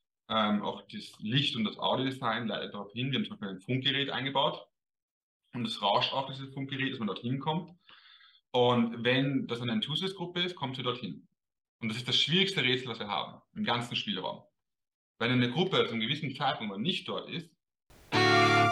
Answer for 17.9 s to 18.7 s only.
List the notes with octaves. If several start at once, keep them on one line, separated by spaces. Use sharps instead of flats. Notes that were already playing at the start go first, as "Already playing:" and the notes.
A2 D3 F#4 F5 D6